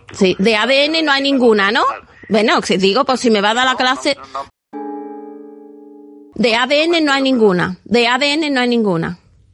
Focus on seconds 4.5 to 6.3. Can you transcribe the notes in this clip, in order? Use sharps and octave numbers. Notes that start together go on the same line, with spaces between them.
A3 C#4 D4 G#4 A4 G#5